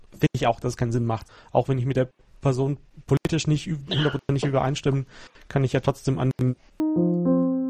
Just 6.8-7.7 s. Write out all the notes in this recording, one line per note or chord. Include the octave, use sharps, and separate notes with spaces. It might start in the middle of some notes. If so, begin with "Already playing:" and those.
Already playing: D#4
F3
C4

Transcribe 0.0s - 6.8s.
Finde ich auch, dass es keinen Sinn macht. Auch wenn ich mit der Person politisch nicht hundertprozentig übereinstimme, kann ich ja trotzdem an den